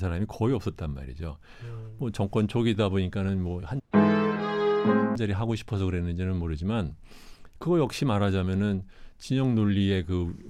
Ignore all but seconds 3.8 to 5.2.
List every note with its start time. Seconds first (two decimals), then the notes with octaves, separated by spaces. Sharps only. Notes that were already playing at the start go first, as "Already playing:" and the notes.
3.93 G#2 E3 G#3 D#4 A4
4.39 G#4
4.85 A2 G#3 C4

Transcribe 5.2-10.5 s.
자리 하고 싶어서 그랬는지는 모르지만 그거 역시 말하자면은 진영 논리의 그